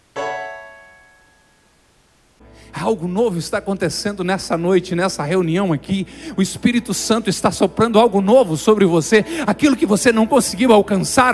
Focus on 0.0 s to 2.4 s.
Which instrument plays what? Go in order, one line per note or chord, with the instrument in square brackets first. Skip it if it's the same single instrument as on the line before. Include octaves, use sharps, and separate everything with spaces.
[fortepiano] A4 C#5 E5 F#5 B5